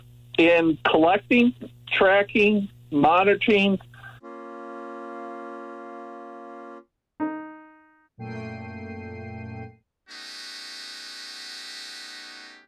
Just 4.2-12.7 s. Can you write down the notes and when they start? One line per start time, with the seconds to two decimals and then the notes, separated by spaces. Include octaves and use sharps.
4.23 A#3 C#4 F4
7.20 D#4
8.17 F#2 A#2 A3 G5 C7 D#7
10.09 A3 B3 C#4 D#4 F#4 G4